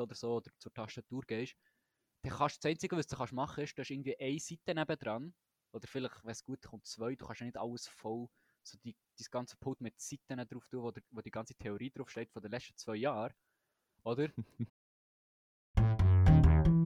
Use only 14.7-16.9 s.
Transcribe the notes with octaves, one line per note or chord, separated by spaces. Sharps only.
A2
F#2
D#1 D#3
D#2
E3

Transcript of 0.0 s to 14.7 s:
oder so oder zur Tastatur gehst, dann kannst du das Einzige, was du kannst machen ist, du hast irgendwie eine Seite nebendran oder vielleicht, wenn es gut kommt, zwei, du kannst ja nicht alles voll, so die, das ganze Pult mit Seiten drauf tun, wo, der, wo die ganze Theorie drauf steht von den letzten zwei Jahren, oder?